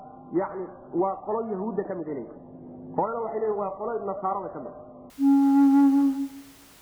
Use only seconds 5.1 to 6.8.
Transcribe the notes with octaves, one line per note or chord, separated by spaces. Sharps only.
C#4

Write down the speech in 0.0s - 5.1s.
yani waa qolo yahuudda ka mid inay. Qolana waxay leeyihiin waa qolo nasaarada ka mid.